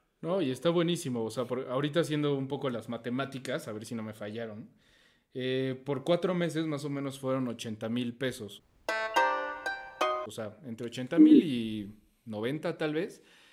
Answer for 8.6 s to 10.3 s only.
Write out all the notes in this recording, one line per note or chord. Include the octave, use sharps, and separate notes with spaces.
A3
D4 G4 C5 A#5
G5
F#4 D#5 C6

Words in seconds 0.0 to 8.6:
No, y está buenísimo. O sea, ahorita haciendo un poco las matemáticas, a ver si no me fallaron. Eh, por cuatro meses más o menos fueron 80 mil pesos.